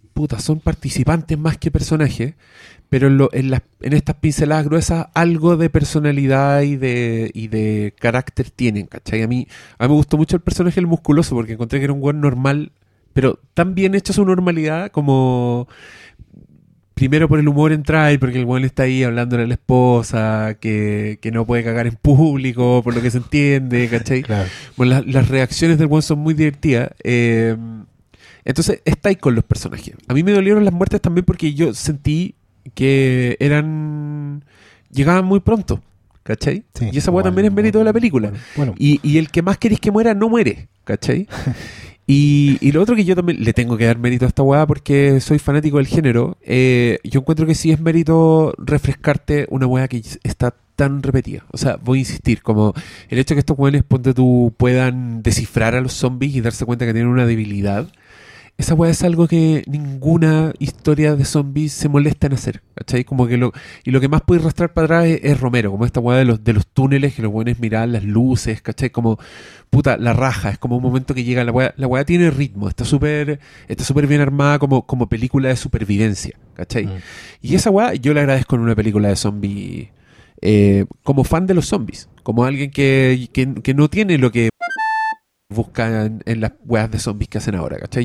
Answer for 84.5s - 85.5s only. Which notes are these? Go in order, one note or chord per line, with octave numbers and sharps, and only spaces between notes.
F5
G6
A5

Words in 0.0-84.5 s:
putas son participantes más que personajes pero en, lo- en, las- en estas pinceladas gruesas algo de personalidad y de, y de carácter tienen ¿cachai? A mí, a mí me gustó mucho el personaje del musculoso porque encontré que era un buen normal pero tan bien hecho su normalidad como primero por el humor en trail, porque el weón está ahí hablándole a la esposa, que, que no puede cagar en público, por lo que se entiende, ¿cachai? Claro. Bueno, las- las reacciones del weón son muy divertidas. eh, entonces, está ahí con los personajes. A mí me dolieron las muertes también porque yo sentí que eran... llegaban muy pronto, ¿cachai? Sí, y esa weá igual, también es mérito de la película. Bueno, bueno, Y, y el que más queréis que muera no muere, ¿cachai? Y, y lo otro que yo también le tengo que dar mérito a esta weá porque soy fanático del género, eh, yo encuentro que sí es mérito refrescarte una weá que está tan repetida. O sea, voy a insistir, como el hecho que estos weones, ponte tú, puedan descifrar a los zombies y darse cuenta que tienen una debilidad. Esa weá es algo que ninguna historia de zombies se molesta en hacer, ¿cachai? Como que lo, y lo que más puede arrastrar para atrás es, es Romero, como esta weá de los, de los túneles, que los weones miran las luces, ¿cachai? Como, puta, la raja, es como un momento que llega, la weá, la weá tiene ritmo, está súper está súper bien armada como, como película de supervivencia, ¿cachai? Mm. Y esa weá yo le agradezco en una película de zombies eh, como fan de los zombies, como alguien que, que, que no tiene lo que